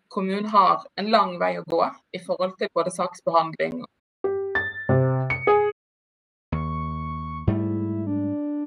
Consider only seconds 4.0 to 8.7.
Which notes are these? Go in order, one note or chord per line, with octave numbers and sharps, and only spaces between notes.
G4
A6
C3
C#7
G#4
D#2 C#6
G#2 G3 A3 E4
D4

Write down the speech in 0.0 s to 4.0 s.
kommunen har en lang vei å gå i forhold til både saksbehandling